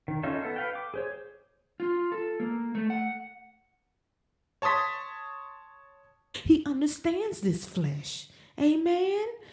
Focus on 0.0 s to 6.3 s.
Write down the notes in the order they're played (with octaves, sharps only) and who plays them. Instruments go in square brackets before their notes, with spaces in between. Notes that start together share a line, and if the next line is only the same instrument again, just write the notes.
[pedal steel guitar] D#3
C#4 D#4 F4 A4 E5
B3 A4
B4 F5 G5
D6
G#4 C5 C#5
[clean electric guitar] F4
A4
A#3
A3
F#5
[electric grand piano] C#5 A5 C6 D#6 B6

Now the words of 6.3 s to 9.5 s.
He understands this flesh. Amen.